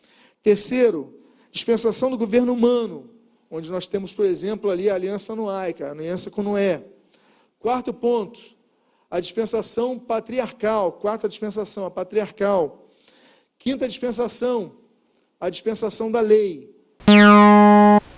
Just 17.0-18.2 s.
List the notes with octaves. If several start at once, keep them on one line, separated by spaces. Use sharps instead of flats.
G#3